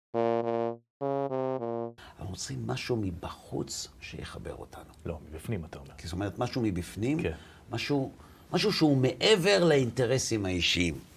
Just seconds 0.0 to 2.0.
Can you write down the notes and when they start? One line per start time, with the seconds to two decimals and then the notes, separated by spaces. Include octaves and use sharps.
0.14 A#2
0.43 A#2
1.01 C#3
1.30 C3
1.59 A#2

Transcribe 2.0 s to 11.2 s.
אנחנו צריכים משהו מבחוץ שיחבר אותנו. לא, מבפנים אתה אומר. כי זאת אומרת, משהו מבפנים, כן. משהו, משהו שהוא מעבר לאינטרסים האישיים,